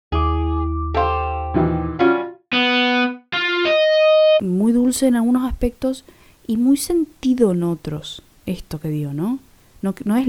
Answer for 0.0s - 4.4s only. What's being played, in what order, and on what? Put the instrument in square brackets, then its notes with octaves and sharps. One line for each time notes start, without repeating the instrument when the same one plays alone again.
[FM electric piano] D#2 E4 D6 [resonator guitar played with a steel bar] G#4
[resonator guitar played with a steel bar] G4 C5 [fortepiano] A4 F5
[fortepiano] A#2 D#3 E3
[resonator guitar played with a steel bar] G3 C#4 [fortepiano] F4 F#4
[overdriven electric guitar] B3
F4
D#5